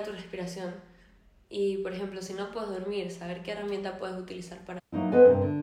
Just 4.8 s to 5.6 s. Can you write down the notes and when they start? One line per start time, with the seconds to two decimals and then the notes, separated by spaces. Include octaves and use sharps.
4.92 F#3 A#3 D#4 E4
5.12 B3 A4 B4 C5 D#5 G#5
5.25 G2 C3 A3 A#3 C4
5.41 D3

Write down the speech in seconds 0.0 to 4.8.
tu respiración. Y por ejemplo, si no puedes dormir, saber qué herramienta puedes utilizar para